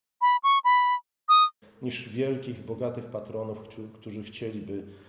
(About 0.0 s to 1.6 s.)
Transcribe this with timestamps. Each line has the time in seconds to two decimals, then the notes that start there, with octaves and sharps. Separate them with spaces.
0.21 B5
0.43 C#6
0.64 B5
1.29 D#6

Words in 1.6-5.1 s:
niż wielkich, bogatych patronów, którzy chcieliby